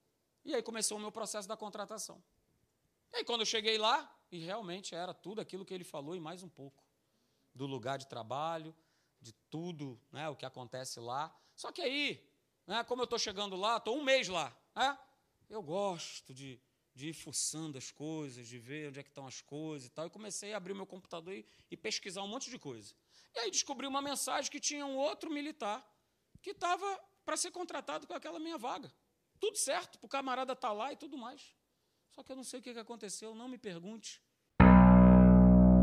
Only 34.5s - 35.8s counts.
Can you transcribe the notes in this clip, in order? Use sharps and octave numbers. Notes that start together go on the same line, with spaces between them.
B1